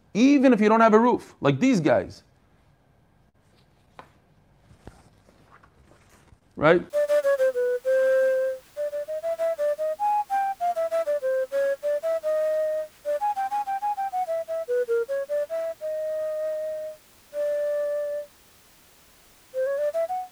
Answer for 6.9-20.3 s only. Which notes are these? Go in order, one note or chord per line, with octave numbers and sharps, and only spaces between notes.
D5
D5
C#5
C5
B4
C5
D5
D5
D#5
E5
E5
D5
D#5
G#5
G5
F5
E5
E5
D5
C5
C#5
D5
E5
D#5
D5
G#5
G5
G#5
G5
G#5
G5
F#5
E5
E5
B4
A#4
C#5
D5
E5
D#5
D5
C5
C#5
D5
E5
F#5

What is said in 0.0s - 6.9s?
even if you don't have a roof, like these guys. Right?